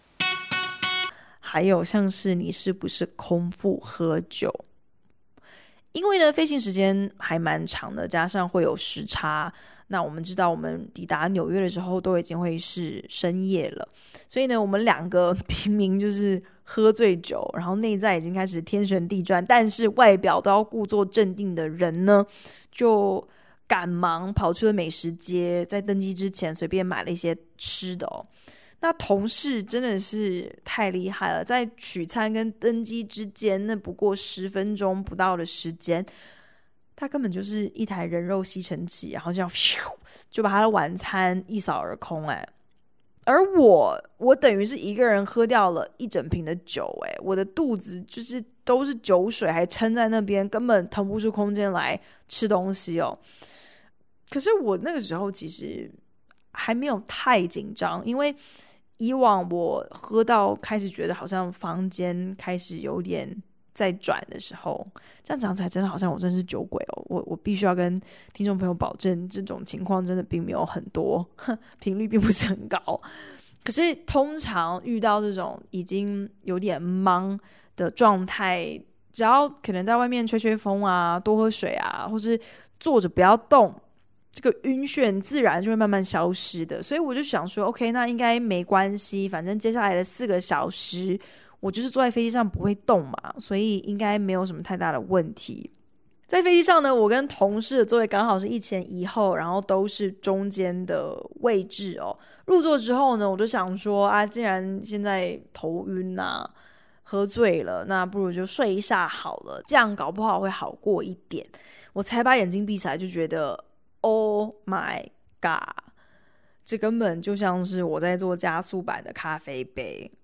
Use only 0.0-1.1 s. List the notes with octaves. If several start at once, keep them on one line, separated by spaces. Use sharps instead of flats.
F#4
F#4
F#4